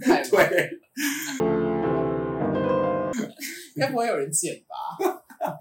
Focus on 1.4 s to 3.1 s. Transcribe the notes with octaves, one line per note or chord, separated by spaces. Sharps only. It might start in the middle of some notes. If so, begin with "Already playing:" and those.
Already playing: D2 C#3 F3 A3 A4
D2 C3 E3 A3 C4
G1 G2 D#3
C5
B4
C5
F5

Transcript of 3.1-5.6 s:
应 该不会有人捡吧？